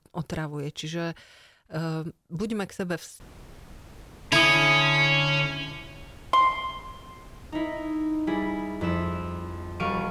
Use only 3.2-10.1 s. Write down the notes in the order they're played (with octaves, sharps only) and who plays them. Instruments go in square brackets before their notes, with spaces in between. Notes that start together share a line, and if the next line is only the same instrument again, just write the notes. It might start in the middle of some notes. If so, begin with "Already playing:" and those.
[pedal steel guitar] D3 D#6 [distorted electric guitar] C#4 [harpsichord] E4
[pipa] C6
[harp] D#4 E4
G3 E4 G#4
F2 E4 E6
E1 G3 F5 C#6 D7 D#7